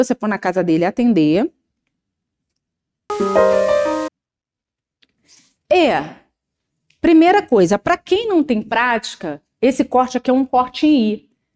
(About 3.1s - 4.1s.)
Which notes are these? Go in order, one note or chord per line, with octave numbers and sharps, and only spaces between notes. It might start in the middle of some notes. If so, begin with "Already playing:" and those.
Already playing: G#4
G3
A#4 C5 D#5
D5
D5
D#4